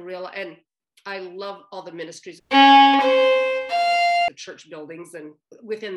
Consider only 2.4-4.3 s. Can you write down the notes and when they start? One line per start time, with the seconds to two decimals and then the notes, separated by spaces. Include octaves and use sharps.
2.51 C#4
3.01 C5
3.70 F5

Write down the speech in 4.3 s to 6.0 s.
of church buildings and within